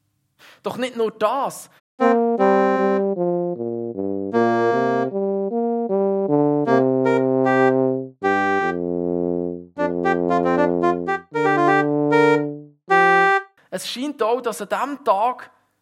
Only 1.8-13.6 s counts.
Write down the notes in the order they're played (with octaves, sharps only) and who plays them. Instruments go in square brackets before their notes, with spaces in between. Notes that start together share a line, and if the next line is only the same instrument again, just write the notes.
[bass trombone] A#3 [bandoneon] C4
[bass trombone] G3 [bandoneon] C4
[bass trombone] G3
F3
A#2
G2
[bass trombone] A#2 [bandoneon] A#3
[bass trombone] C3
G3
A#3
G3
D3
[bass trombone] C3 [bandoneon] A#3
[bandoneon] A#4
G4
[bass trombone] G2 [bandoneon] G4
[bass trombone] F2
[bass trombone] F2 [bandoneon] D4
[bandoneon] G4
F4
C4
D4
F4
G4
[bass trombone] D3 [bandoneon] A#4
[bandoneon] G4
F4
G4
A#4
[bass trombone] F3 [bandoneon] G4